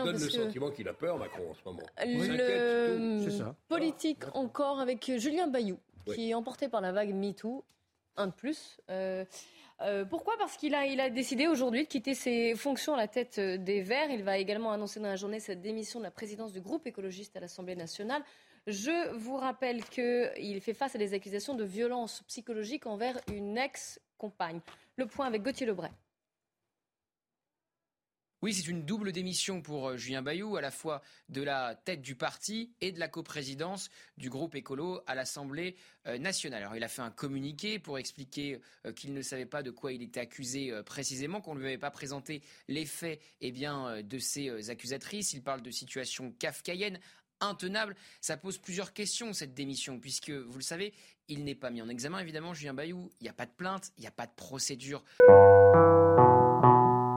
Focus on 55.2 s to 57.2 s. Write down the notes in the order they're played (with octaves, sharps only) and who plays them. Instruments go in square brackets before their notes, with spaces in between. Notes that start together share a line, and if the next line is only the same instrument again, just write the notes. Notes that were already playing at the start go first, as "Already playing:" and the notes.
Already playing: [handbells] B4
[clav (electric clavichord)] G2
E3
B2
B2